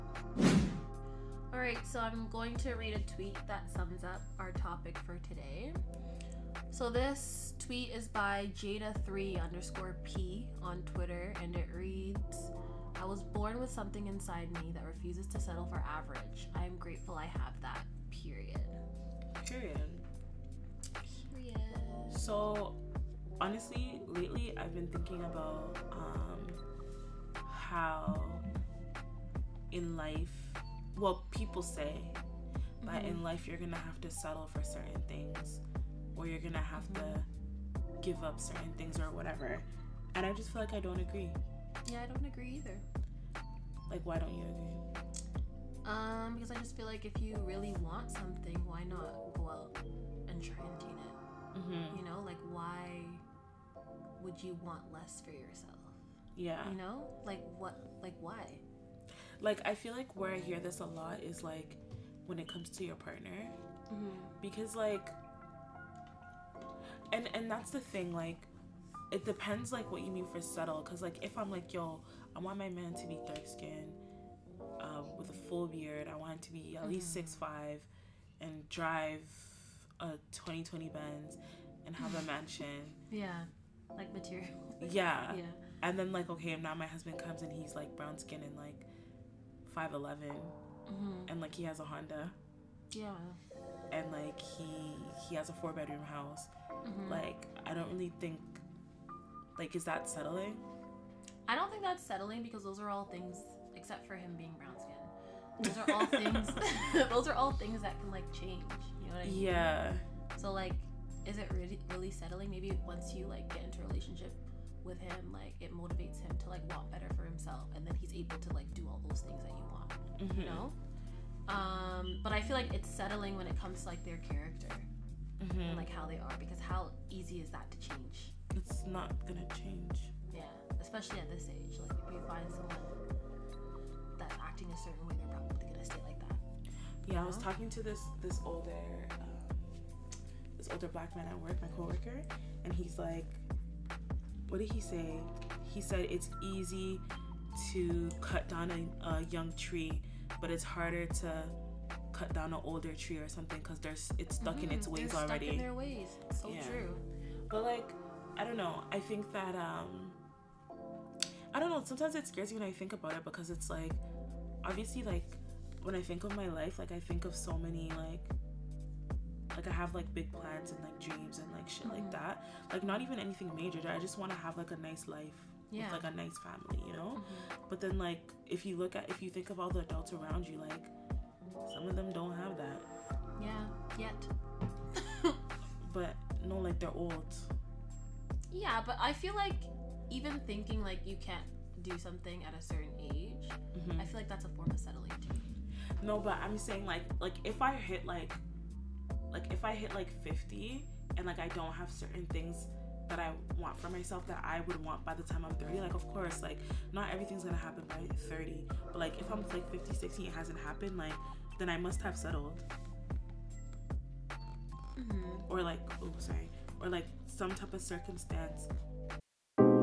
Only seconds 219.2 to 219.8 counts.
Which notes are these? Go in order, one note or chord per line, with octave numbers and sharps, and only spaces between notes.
B2 G#3 C4 D#4 G4